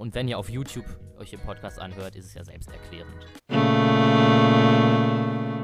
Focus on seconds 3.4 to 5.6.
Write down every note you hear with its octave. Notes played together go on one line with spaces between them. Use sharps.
A#2 C#3 A3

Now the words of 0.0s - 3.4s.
Und wenn ihr auf YouTube euch den Podcast anhört, ist es ja selbsterklärend.